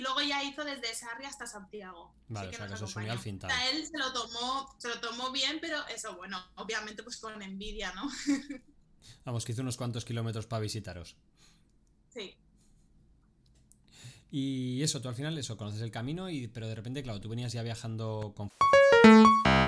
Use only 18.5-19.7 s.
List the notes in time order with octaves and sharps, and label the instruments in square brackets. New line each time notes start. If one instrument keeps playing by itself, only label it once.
[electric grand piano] C#6
C#5
A#4
A3
C#6
C2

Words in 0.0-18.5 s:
luego ya hizo desde Sarri hasta Santiago. Vale, o sea, que se al fin él se lo tomó, se lo tomó bien, pero eso, bueno, obviamente pues con envidia, ¿no? Vamos, que hizo unos cuantos kilómetros para visitaros. Sí. Y eso, tú al final eso, conoces el camino, y, pero de repente, claro, tú venías ya viajando con